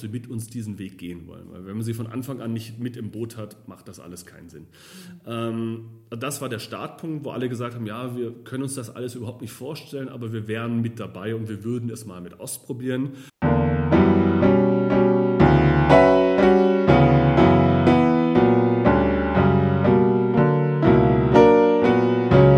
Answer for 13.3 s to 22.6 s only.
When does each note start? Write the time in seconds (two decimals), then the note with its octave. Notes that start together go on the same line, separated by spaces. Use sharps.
13.42 E2 D3 A#3
13.91 F#2 E3 G3 B3 E4
14.41 B2 G3 C#4
14.90 B2 G3 C#4
15.40 D2 C#3 E3 B3
15.89 F#3 C#4 F#4 B4 E5
16.38 G3 C#4 F#4
16.87 D2 C#3 E3 B3
17.37 F#2 C#3 E3 B3 E4
17.87 E3 B3 E4
18.35 A#2 F#3 B3
18.85 D2 D3 G3 C#4
19.35 F#2 C#3 G3 C#4
19.84 B2 G3 A#3
20.34 D3 F#3 A#3
20.82 C#2 B2 F#3 A#3 E4
21.32 F#3 A#3 D4 A#4
21.81 A#2 F#3 B3 F#4
22.31 C#2 C#3 F#3 C#4